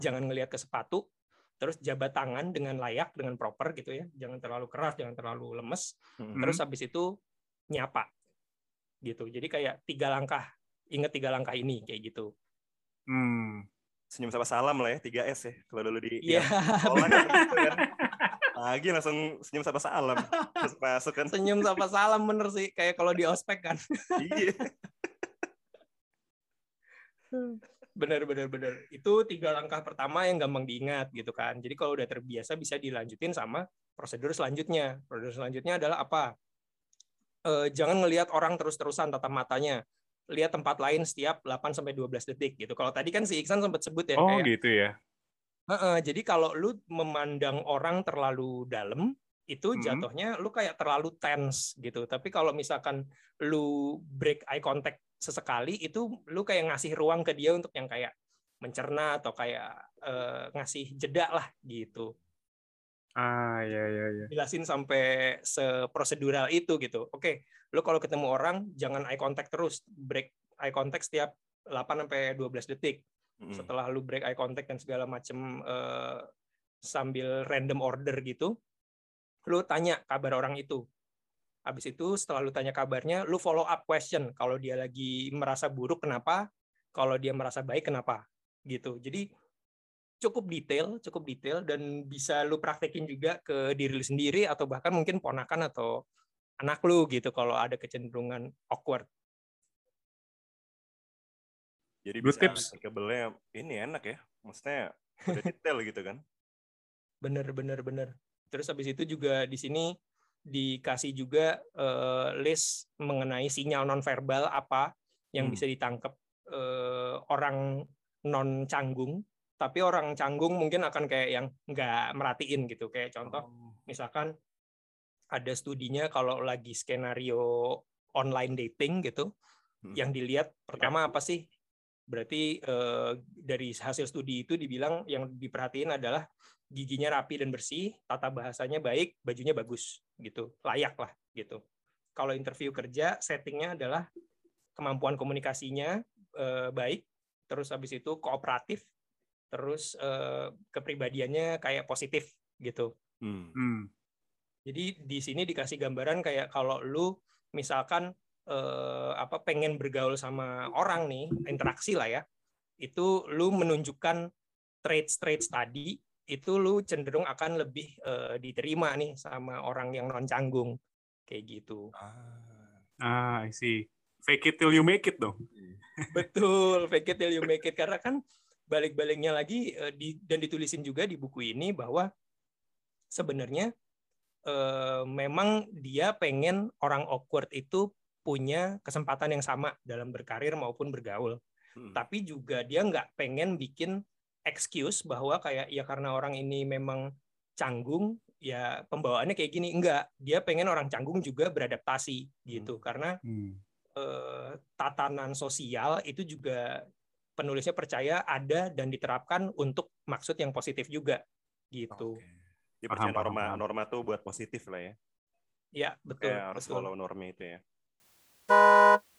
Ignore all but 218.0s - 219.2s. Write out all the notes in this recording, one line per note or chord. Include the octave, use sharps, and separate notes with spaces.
G#3 B4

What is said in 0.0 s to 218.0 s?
jangan ngelihat ke sepatu, terus jabat tangan dengan layak dengan proper gitu ya jangan terlalu keras jangan terlalu lemes hmm. terus habis itu nyapa gitu jadi kayak tiga langkah ingat tiga langkah ini kayak gitu hmm. senyum sama salam lah ya tiga s ya kalau dulu di yeah. sekolah kan, gitu kan. lagi langsung senyum sama salam terus masuk kan senyum sama salam bener sih kayak kalau di ospek kan iya benar benar benar itu tiga langkah pertama yang gampang diingat gitu kan. Jadi kalau udah terbiasa bisa dilanjutin sama prosedur selanjutnya. Prosedur selanjutnya adalah apa? E, jangan ngelihat orang terus-terusan tatap matanya. Lihat tempat lain setiap 8 sampai 12 detik gitu. Kalau tadi kan si Iksan sempat sebut ya oh kayak, gitu ya. E -e, jadi kalau lu memandang orang terlalu dalam itu hmm. jatuhnya lu kayak terlalu tense gitu. Tapi kalau misalkan lu break eye contact sesekali itu lu kayak ngasih ruang ke dia untuk yang kayak mencerna atau kayak uh, ngasih jeda lah gitu. Ah ya ya ya. Jelasin sampai seprosedural itu gitu. Oke, lu kalau ketemu orang jangan eye contact terus, break eye contact setiap 8 sampai 12 detik. Hmm. Setelah lu break eye contact dan segala macam uh, sambil random order gitu, lu tanya kabar orang itu Habis itu setelah lu tanya kabarnya, lu follow up question. Kalau dia lagi merasa buruk, kenapa? Kalau dia merasa baik, kenapa? Gitu. Jadi cukup detail, cukup detail dan bisa lu praktekin juga ke diri lu sendiri atau bahkan mungkin ponakan atau anak lu gitu kalau ada kecenderungan awkward. Jadi Good bisa tips. kabelnya ini enak ya. Maksudnya udah detail gitu kan. Bener, bener, bener. Terus habis itu juga di sini dikasih juga uh, list mengenai sinyal nonverbal apa yang hmm. bisa ditangkap uh, orang non canggung tapi orang canggung mungkin akan kayak yang nggak merhatiin gitu kayak contoh oh. misalkan ada studinya kalau lagi skenario online dating gitu hmm. yang dilihat pertama apa sih Berarti eh, dari hasil studi itu dibilang yang diperhatiin adalah giginya rapi dan bersih, tata bahasanya baik, bajunya bagus, gitu, layak lah, gitu. Kalau interview kerja, settingnya adalah kemampuan komunikasinya eh, baik, terus habis itu kooperatif, terus eh, kepribadiannya kayak positif, gitu. Hmm. Hmm. Jadi di sini dikasih gambaran kayak kalau lu misalkan eh, apa pengen bergaul sama orang nih, interaksi lah ya. Itu lu menunjukkan traits-traits tadi itu lu cenderung akan lebih eh, diterima nih sama orang yang non canggung kayak gitu. Ah, I see. Fake it till you make it dong. Betul, fake it till you make it karena kan balik-baliknya lagi eh, di, dan ditulisin juga di buku ini bahwa sebenarnya eh, memang dia pengen orang awkward itu punya kesempatan yang sama dalam berkarir maupun bergaul. Hmm. Tapi juga dia nggak pengen bikin excuse bahwa kayak ya karena orang ini memang canggung ya pembawaannya kayak gini enggak dia pengen orang canggung juga beradaptasi gitu karena Hmm. eh, tatanan sosial itu juga penulisnya percaya ada dan diterapkan untuk maksud yang positif juga gitu. Dia percaya Paham, paham, norma paham. norma tuh buat positif lah ya. Ya, betul. Kayak harus betul. follow norma itu ya.